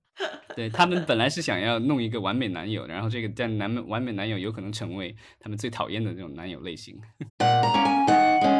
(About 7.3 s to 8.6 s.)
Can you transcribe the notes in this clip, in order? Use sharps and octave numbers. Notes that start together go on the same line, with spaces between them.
A#2 F#5
A#5
A#3 C#4
G#5
D#3 F#5
G#3 C#4